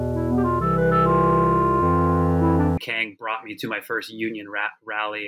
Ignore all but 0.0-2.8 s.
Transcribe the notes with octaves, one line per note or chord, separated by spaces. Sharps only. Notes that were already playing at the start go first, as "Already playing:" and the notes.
Already playing: E2 B2
E4
B3
G4
F4
C2 C3 E3 A4
B4
A4
F4
F2 E3
E4
D4